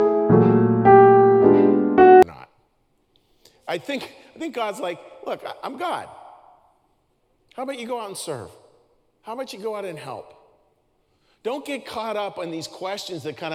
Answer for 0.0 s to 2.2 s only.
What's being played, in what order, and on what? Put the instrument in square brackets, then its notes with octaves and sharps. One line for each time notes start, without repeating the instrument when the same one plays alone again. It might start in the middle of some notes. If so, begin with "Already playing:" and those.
Already playing: [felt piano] A3 E4 [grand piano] G#4
[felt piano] A#2 F#3 A3
[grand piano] G4
[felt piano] G#3 B3 D4 F4
[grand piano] F#4